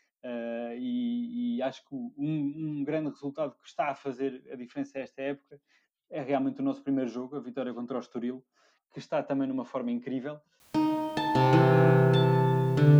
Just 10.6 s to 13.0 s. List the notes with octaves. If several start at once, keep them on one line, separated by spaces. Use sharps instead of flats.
D#4
A5
C3
E3
A5
D3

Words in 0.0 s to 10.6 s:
Uh, e, e, acho que um, um, grande resultado que está a fazer a diferença esta época é realmente o nosso primeiro jogo, a vitória contra o Estoril, que está também numa forma incrível.